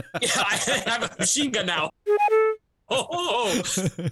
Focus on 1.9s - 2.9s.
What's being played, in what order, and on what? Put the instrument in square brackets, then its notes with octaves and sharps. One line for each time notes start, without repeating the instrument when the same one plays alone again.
[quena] G#4
G#5
A4